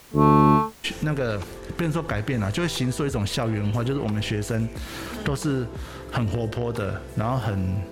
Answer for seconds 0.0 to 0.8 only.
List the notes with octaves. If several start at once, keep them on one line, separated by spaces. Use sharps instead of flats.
D2 A3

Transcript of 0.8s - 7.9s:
那个，不能说改变了，就会形塑一种校园文化，就是我们学生都是很活泼的，然后很